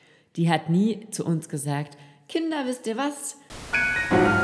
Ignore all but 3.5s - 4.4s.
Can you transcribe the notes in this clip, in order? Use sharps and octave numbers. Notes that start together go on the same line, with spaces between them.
F#6 G#6 C#7 D#7
A#6
A#1 G#2 F3 F#3 F#5
F6